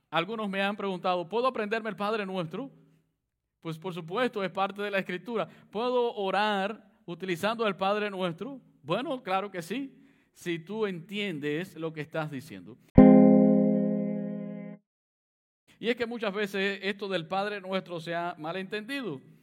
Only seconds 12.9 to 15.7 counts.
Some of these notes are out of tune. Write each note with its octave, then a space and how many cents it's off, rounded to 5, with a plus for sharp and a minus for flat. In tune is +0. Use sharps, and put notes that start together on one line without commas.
F3 -45 G#3 -10 C4 +0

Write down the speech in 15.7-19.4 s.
Y es que muchas veces esto del Padre nuestro se ha malentendido.